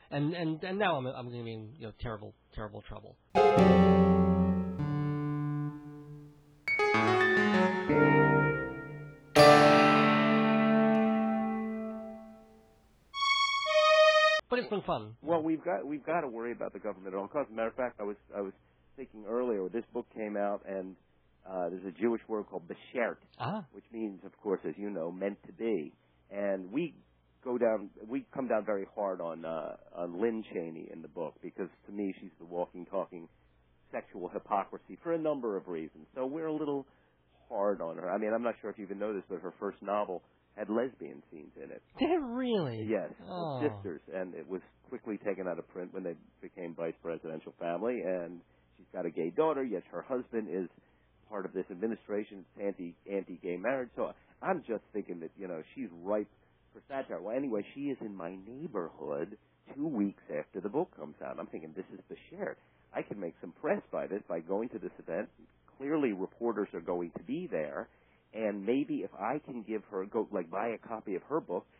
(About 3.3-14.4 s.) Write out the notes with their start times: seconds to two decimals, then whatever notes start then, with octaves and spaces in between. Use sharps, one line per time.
3.35 G#4 A4 C5 F5 F#5 G#5
3.56 F2 F#3 C#4 G4 A4 D5
4.79 D3
6.68 C#7
6.79 G#4
6.94 A2
7.07 F#4
7.21 A6
7.37 G#3
7.54 F#3
7.89 C2 D3 A#4
9.36 D3 A3 G4 D5
13.12 C#6
13.65 D#5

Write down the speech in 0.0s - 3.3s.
And, and, and now I'm, I'm going to be in, you know, terrible, terrible trouble.